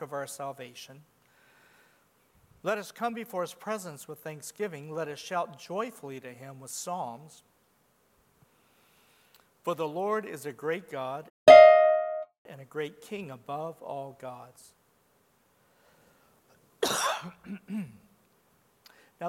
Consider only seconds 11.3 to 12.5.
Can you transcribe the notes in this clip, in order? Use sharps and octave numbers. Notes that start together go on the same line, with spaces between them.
D#5 F5